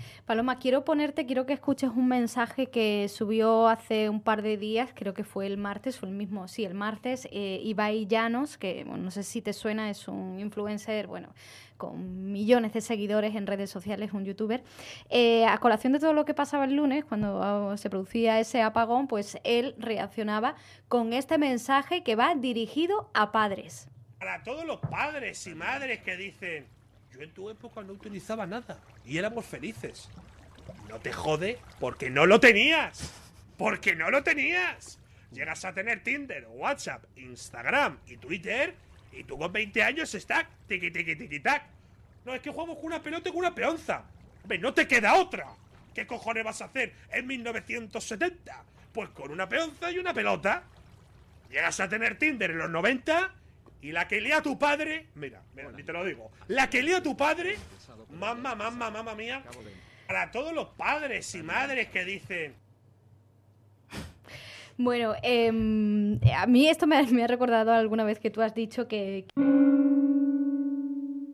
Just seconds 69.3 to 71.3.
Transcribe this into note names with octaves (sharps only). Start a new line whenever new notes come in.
C#4 D4 C5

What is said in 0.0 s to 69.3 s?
Paloma, quiero ponerte, quiero que escuches un mensaje que subió hace un par de días, creo que fue el martes, fue el mismo, sí, el martes, eh, Ibai Llanos, que no sé si te suena, es un influencer, bueno, con millones de seguidores en redes sociales, un youtuber. Eh, a colación de todo lo que pasaba el lunes, cuando ah, se producía ese apagón, pues él reaccionaba con este mensaje que va dirigido a padres. Para todos los padres y madres que dicen, yo en tu época no utilizaba nada y éramos felices. No te jode porque no lo tenías. Porque no lo tenías. Llegas a tener Tinder, WhatsApp, Instagram y Twitter y tú con 20 años estás tiki tiki tiki tac. No, es que jugamos con una pelota y con una peonza. Hombre, no te queda otra. ¿Qué cojones vas a hacer en 1970? Pues con una peonza y una pelota. Llegas a tener Tinder en los 90 y la que lea tu padre, mira, mira, ni te lo digo. La que lea tu padre, mamá, mamá, mamá mía. Para todos los padres y madres que dicen, bueno, em, a mí esto me ha, recordado alguna vez que tú has dicho que,